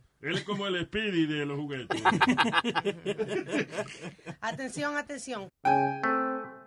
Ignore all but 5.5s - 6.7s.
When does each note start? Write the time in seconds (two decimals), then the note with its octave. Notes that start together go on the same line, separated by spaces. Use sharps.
5.65 C#3 G5 G#5
6.04 A3 C4